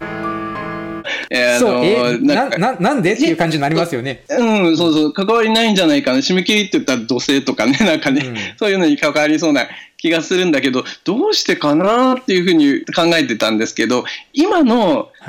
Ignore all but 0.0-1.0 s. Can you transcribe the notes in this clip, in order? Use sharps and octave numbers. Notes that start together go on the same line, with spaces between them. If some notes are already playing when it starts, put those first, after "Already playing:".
Already playing: A2 E3 G#3
D6
A2 E3 G#3 C6